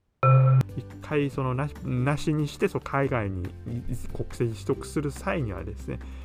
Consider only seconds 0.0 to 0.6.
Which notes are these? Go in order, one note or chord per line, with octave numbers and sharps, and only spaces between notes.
C3